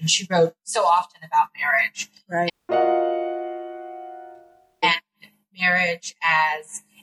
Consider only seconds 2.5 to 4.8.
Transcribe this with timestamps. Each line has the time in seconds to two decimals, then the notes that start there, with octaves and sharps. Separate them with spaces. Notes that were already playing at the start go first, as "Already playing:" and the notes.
2.69 F4 F#4 A#4 D#5 F5 F#5